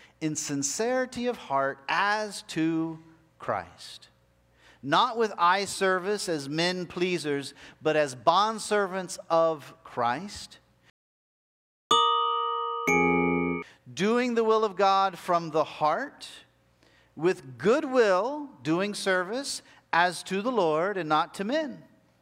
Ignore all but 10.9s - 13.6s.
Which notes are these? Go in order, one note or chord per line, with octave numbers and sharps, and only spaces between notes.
A#4 D6 D#6 F#7
F2 G#4 C#7 D7